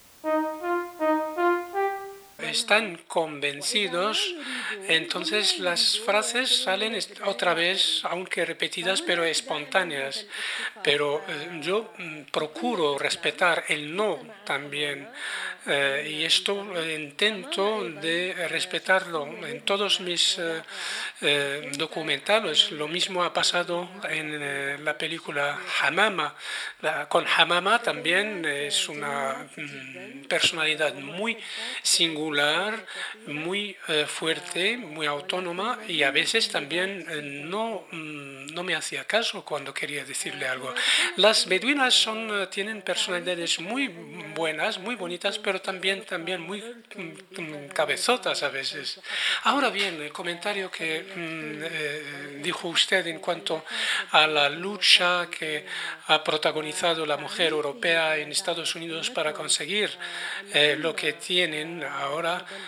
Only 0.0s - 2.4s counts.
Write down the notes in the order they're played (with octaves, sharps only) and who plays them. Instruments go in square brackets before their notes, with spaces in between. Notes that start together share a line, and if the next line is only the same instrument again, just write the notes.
[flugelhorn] D#4
F4
D#4
F4
G4